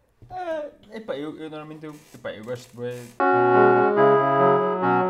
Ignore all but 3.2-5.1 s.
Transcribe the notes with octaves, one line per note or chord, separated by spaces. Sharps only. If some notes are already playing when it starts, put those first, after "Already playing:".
Already playing: C#4 F#4
B2
G#3
G#3
C#3 E4 G#4
C#3
F#3
F#3
B2 C#4 F#4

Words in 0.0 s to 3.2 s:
Ah, epá, eu, eu normalmente eu, epá, eu gosto bué